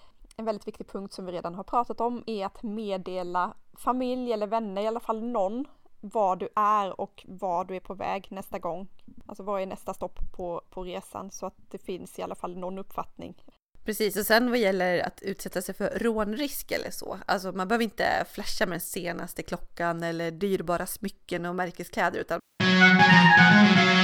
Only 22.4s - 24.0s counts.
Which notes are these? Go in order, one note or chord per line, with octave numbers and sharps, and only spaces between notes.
F#3
F#5
F#3 G#5
A#5
F3
A#5
G#5
F3 F#5
G#3
F#3
F#3 F5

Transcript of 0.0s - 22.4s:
En väldigt viktig punkt som vi redan har pratat om är att meddela familj eller vänner, i alla fall någon, var du är och var du är på väg nästa gång. Alltså vad är nästa stopp på, på resan så att det finns i alla fall någon uppfattning. Precis, och sen vad gäller att utsätta sig för rånrisk eller så. Alltså man behöver inte flasha med den senaste klockan eller dyrbara smycken och märkeskläder utan